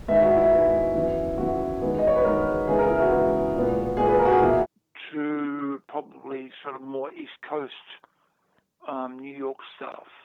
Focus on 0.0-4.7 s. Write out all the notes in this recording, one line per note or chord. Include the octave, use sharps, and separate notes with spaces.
G#2 D#3 G#3 B3 E5
F#4
E4
G#2 D#3 G#3 B3
F#2 E3 B3
F#2 E3 B3 F#4
E2 D#3 G#3 B3
D#5
C#5
B4
E2 D#3 G#3 B3 A#4
C#3 E3 G#3 B3 G#4
A#4
E4
F#4
C#3 E3 G#3 B3
A#2 G#3 B3
A#2 G#3 B3 G#4
B4
A#4
F#4
G#4
E2 B2 A#3 E4